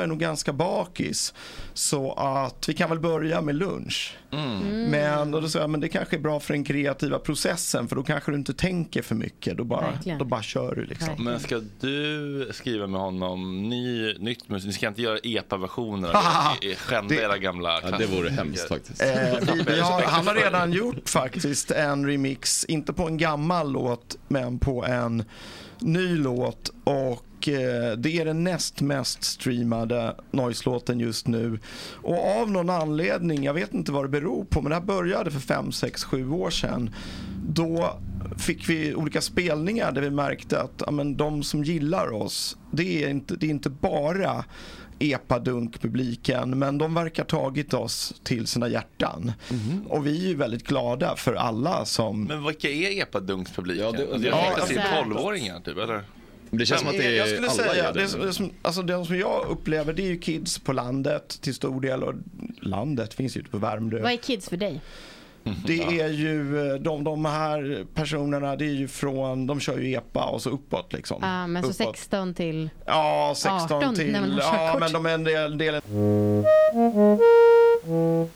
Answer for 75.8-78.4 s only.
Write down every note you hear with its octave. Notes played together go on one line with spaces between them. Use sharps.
G#2
D#5
A#3
G#3
A#4
E3